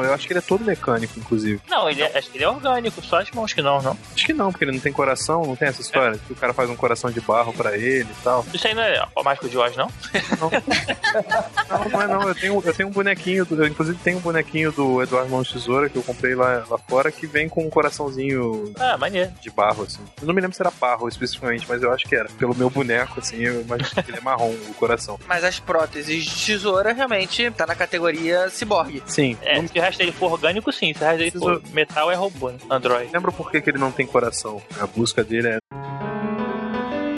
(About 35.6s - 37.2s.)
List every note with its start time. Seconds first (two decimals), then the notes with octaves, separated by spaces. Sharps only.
35.71 C#3
35.88 C#3
36.00 G#3
36.05 A3
36.22 A3
36.38 B3
36.49 A3
36.74 B3
36.92 D4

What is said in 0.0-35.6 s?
Eu acho que ele é todo mecânico, inclusive. Não, ele é, acho que ele é orgânico, só as mãos que não, não. Acho que não, porque ele não tem coração, não tem essa história. Que o cara faz um coração de barro pra ele e tal. Isso aí não é o Mágico de Oz, não? Não, não é não. Eu tenho, eu tenho um bonequinho, do, eu inclusive tenho um bonequinho do Eduardo Mão de Tesoura que eu comprei lá, lá fora que vem com um coraçãozinho Ah, maneiro. de barro, assim. Eu não me lembro se era barro especificamente, mas eu acho que era. Pelo meu boneco, assim, eu imagino que ele é marrom, o coração. Mas as próteses de tesoura realmente tá na categoria ciborgue. Sim. É, se o resto dele for orgânico, sim. Se o resto dele for metal, é robô, né? Android. Lembra por que, que ele não tem coração? A busca dele é.